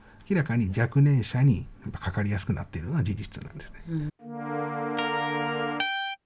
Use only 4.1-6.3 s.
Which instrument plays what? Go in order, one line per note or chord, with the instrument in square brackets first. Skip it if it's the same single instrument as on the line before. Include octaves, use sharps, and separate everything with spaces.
[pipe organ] D3 A#3
[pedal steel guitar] A#4
G5